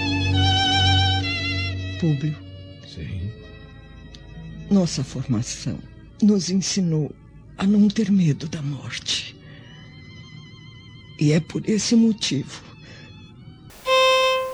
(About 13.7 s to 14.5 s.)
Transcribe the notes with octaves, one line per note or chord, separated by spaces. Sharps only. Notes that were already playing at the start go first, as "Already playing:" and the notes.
C5